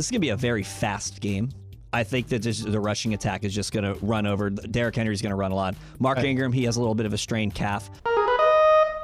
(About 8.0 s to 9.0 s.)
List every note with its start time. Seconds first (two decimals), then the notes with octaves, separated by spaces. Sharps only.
8.06 A#4
8.17 G#4
8.28 B4
8.39 D#5